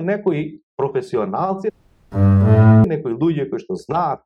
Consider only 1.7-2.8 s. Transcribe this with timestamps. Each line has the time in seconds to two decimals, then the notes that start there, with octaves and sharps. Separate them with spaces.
2.12 G2
2.44 A2